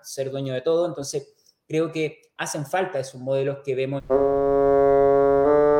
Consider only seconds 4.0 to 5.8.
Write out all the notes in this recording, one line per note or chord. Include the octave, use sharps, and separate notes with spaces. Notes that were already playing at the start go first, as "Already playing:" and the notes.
C3
C#3
D3